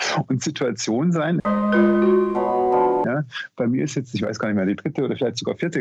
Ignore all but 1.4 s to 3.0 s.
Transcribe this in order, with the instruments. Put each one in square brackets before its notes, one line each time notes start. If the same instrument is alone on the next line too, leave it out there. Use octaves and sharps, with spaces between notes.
[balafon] G#3 C5 [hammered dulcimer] D#5 C6
[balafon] G#3 F4 B4
F#4
[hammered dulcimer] B2 C#5 B5
D3 F3